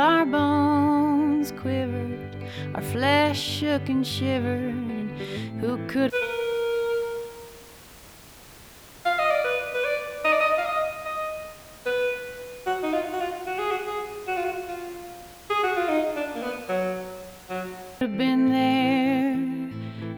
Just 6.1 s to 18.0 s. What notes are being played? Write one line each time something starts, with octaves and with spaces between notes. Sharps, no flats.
B4
A#4
F5
D#5
D5
B4
B4
D5
D#5
D5
D#5
F5
D#5
D#5
B4
F#4
D#4
F4
F#4
F4
F#4
G#4
F#4
G#4
F#4
F4
F#4
F4
G#4
F#4
F4
D#4
D4
A#3
B3
F#3
F#3